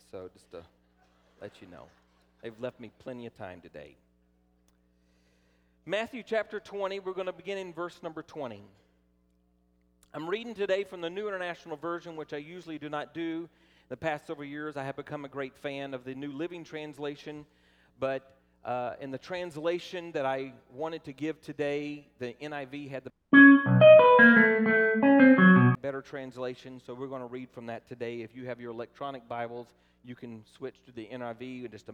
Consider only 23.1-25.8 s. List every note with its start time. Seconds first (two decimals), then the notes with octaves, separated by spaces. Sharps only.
23.33 C#4
23.66 B1
23.81 D#5
23.99 B4
24.19 A#3
24.36 A3
24.66 A3
25.03 C#4
25.20 C4
25.38 F#3
25.56 B2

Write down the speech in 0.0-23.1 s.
So just to let you know, they've left me plenty of time today. Matthew chapter 20, we're going to begin in verse number 20. I'm reading today from the New International Version, which I usually do not do. The past several years, I have become a great fan of the New Living Translation, but uh, in the translation that I wanted to give today, the NIV had the